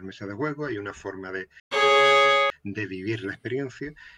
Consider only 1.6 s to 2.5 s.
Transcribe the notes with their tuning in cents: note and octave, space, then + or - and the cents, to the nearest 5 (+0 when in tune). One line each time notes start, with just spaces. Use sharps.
G#4 +0 C#5 +0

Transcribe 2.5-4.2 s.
de vivir la experiencia